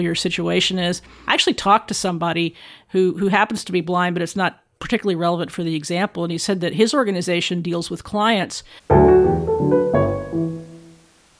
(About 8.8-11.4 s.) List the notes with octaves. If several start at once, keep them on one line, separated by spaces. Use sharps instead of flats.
D2 D3 F#3 A4
F#4
E2 G4
A4
D3 F#3
B4
G1 C#5
E3